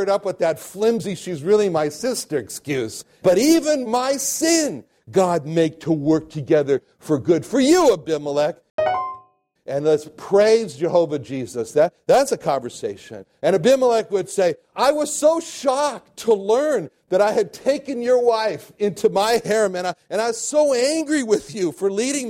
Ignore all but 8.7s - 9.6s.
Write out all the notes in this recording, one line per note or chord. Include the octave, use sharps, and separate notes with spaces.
D#5
F#5
C6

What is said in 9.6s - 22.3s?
And let's praise Jehovah Jesus. That, that's a conversation. And Abimelech would say, I was so shocked to learn that I had taken your wife into my harem, and I, and I was so angry with you for leading